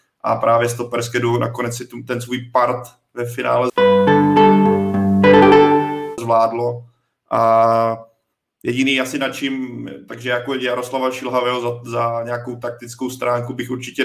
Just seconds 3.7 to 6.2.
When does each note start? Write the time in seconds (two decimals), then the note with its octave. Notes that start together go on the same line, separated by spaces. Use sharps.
3.78 G2 B4
4.07 D3 A4
4.36 G3 A4
4.65 G2
4.94 G2
5.23 D3 B4
5.33 A4
5.42 G4
5.52 A4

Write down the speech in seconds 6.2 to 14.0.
zvládlo. A jediný asi nad čím, takže jako Jaroslava Šilhavého za, za nějakou taktickou stránku bych určitě